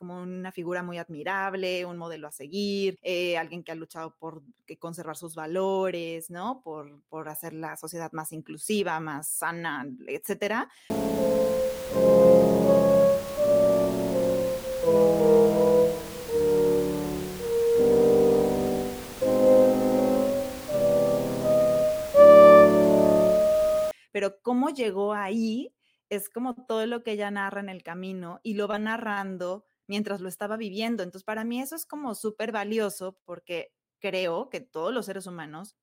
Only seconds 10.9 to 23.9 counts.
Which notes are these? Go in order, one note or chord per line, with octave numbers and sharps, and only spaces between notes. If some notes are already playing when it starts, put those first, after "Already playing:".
Already playing: G#2 F3 A3 C#4
C5
F#2 C#3 F3 G#3 C5
C#5
A#2 F#3 A3 C#4 D5
C5
G#2 E3 G#3 B4
A#4
B4
D2 D3 F#3 A#4
A#4
D#2 D3 G3 B3 D#4
B2 G#3 C4 D#4 C5
C#5
C3 E3 G#3 B3 D5
D#5
A2 F#3 A3 D4 D5
D#5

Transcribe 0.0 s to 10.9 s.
como una figura muy admirable, un modelo a seguir, eh, alguien que ha luchado por conservar sus valores, ¿no? Por, por hacer la sociedad más inclusiva, más sana, etcétera.